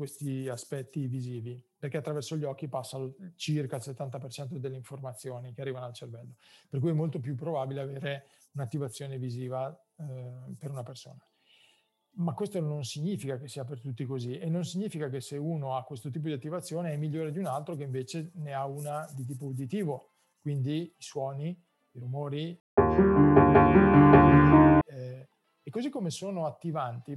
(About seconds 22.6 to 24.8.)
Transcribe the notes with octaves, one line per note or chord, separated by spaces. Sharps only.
D#2
G3
D3
D#2
D#2
G3
D3
D#2
D3
D#4